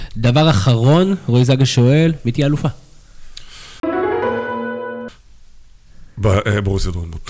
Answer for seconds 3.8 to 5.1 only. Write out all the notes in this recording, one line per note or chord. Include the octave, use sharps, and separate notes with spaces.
E4
F#4
G#4
A#4
A#2 B4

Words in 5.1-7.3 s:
ב- אה, ברוסיה דורטמונד.